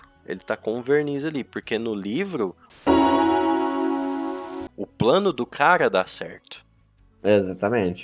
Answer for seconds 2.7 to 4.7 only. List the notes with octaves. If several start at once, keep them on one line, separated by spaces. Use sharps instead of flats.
C#4 E4 F#4 G#5 A#5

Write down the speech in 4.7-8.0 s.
o plano do cara dá certo. Exatamente.